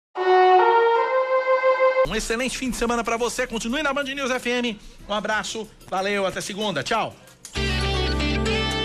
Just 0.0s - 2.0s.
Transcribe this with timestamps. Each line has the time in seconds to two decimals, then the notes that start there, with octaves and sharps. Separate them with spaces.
0.18 F#4
0.59 A#4
1.01 C5